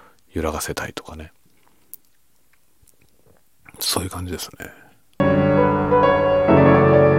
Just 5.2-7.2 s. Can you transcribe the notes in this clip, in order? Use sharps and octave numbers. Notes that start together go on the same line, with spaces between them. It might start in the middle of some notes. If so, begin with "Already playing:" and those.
Already playing: F#2 D3 G3 C#5
B4
B4
C#5
F#2 C#3 E3 A3 E5
D5
C#5
D5
D5